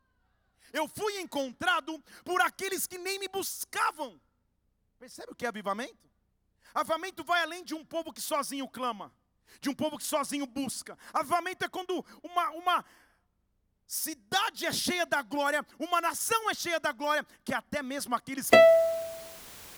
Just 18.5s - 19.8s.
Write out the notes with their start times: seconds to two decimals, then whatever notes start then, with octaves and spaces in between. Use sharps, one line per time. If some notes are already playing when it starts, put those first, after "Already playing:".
18.53 E5